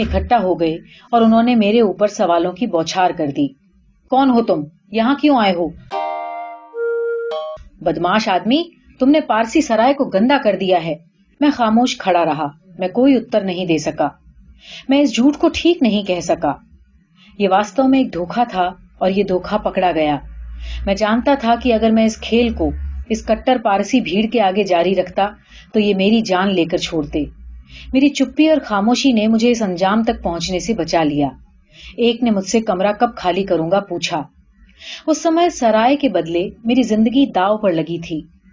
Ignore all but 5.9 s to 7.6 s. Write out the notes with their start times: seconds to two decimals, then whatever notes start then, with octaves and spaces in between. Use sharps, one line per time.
5.91 D#4 G4 C5 F5
6.74 A#4
7.31 D#5 G5 C#6